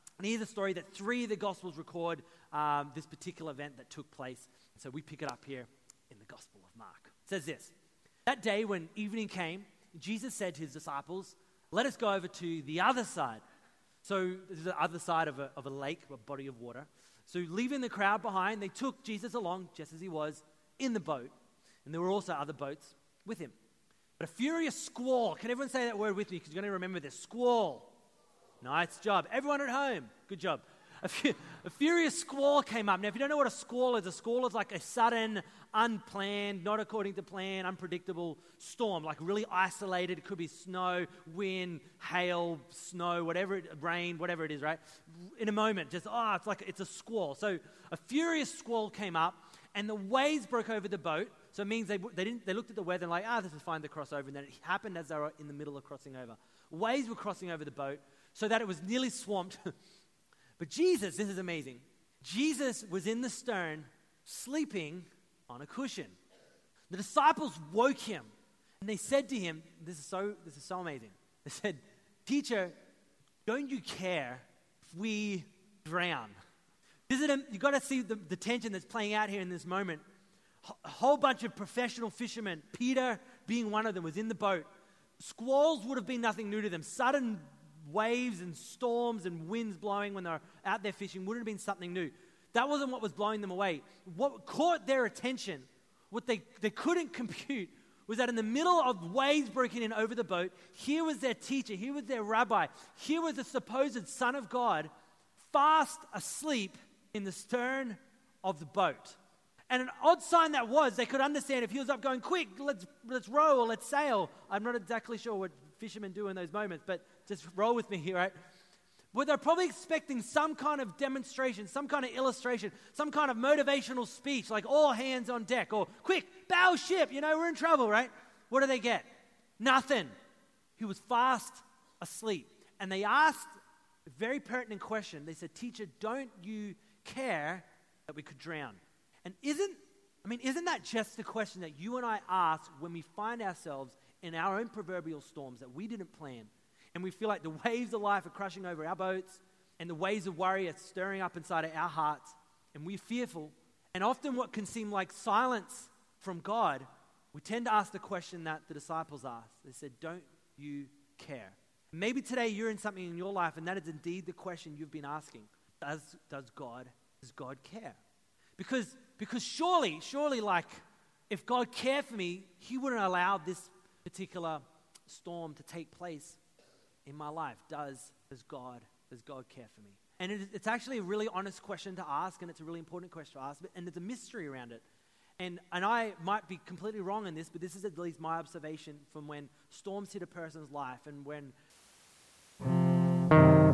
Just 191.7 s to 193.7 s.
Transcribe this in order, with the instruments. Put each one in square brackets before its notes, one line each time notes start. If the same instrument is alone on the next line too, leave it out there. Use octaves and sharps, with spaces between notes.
[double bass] C3 F3
[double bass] F#2 C3 [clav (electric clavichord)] D#3